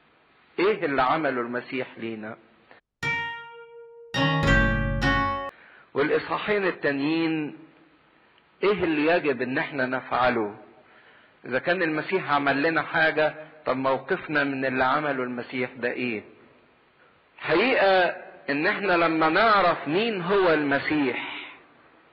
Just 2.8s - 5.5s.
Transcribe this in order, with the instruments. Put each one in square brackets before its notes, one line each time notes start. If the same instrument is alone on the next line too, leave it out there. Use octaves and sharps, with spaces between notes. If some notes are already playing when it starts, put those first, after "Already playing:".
[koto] A#4
D#3 C#4 A#5
[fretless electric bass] F#1 A2 [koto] C#4 G4
[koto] C#4 F#4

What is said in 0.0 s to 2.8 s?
إيه اللي عمله المسيح لينا؟